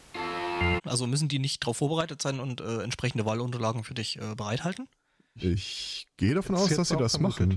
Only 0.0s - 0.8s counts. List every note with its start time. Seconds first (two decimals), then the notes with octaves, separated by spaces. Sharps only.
0.15 F4 A4
0.61 F2 F3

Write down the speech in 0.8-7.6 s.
Also müssen die nicht darauf vorbereitet sein und äh, entsprechende Wahlunterlagen für dich äh, bereithalten? ich gehe davon Ist aus, jetzt dass sie das vermutet.